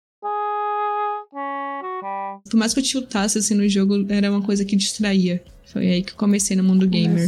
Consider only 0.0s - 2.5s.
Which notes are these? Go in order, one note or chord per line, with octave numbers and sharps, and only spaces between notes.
G#4
C#4
F#4
G3